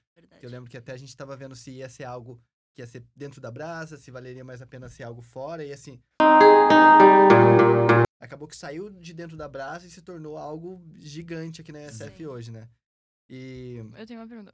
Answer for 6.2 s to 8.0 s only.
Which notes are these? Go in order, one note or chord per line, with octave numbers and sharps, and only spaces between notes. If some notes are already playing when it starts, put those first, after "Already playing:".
Already playing: C4 D#4
G#4
D#4
G3
A#2
A#2
A#2